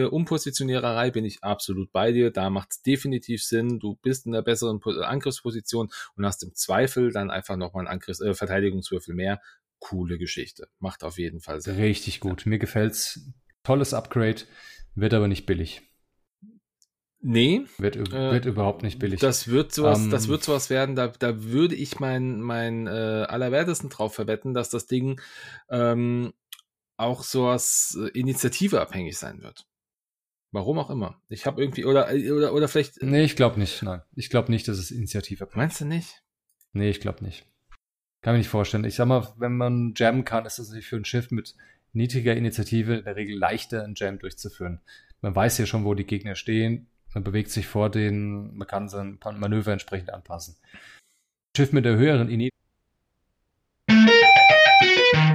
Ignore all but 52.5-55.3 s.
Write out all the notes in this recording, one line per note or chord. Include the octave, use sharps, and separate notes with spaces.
A3
A#4
G5
G5
D#5
G5
F#4
B4
D#3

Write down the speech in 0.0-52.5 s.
Umpositioniererei bin ich absolut bei dir. Da macht es definitiv Sinn. Du bist in der besseren Po- Angriffsposition und hast im Zweifel dann einfach nochmal einen Angriffs äh, Verteidigungswürfel mehr. Coole Geschichte. Macht auf jeden Fall Sinn. Richtig gut. Mir gefällt's. Tolles Upgrade, wird aber nicht billig. Nee, Wird, Äh, wird überhaupt nicht billig. Das wird sowas, Ähm, das wird sowas werden, da, da würde ich mein, mein äh, allerwertesten drauf verwetten, dass das Ding ähm, auch sowas äh, initiativeabhängig sein wird. Warum auch immer. Ich habe irgendwie, oder, oder, oder vielleicht, nee, ich glaube nicht. Nein, ich glaube nicht, dass es Initiative meinst du nicht? Nee, ich glaube nicht. Kann mir nicht vorstellen. Ich sag mal, wenn man jammen kann, ist es natürlich für ein Schiff mit niedriger Initiative in der Regel leichter, einen Jam durchzuführen. Man weiß ja schon, wo die Gegner stehen. Man bewegt sich vor denen, man kann sein Manöver entsprechend anpassen. Schiff mit der höheren Ini,